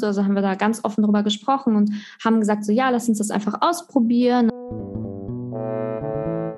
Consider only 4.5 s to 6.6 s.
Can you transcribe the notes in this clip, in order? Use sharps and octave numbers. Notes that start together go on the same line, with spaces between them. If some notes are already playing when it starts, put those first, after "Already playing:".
Already playing: B3
A2
G2
A2
G2
B2
A2
A2 D3
D3
E3